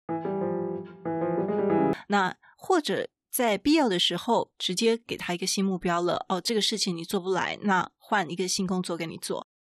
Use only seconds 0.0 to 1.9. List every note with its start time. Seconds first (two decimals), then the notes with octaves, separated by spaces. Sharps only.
0.09 E3
0.25 G3
0.41 F3
1.05 E3
1.21 F3
1.37 G3
1.48 G#3
1.58 G3
1.70 E3
1.78 C#3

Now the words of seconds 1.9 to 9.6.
那或者在必要的时候，直接给他一个新目标了，哦，这个事情你做不来，那换一个新工作给你做。